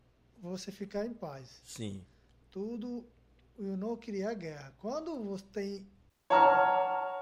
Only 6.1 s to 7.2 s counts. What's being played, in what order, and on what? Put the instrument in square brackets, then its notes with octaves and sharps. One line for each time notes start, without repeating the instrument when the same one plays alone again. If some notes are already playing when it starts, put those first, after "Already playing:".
[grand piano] C#5 F#5 A5 A#5 F6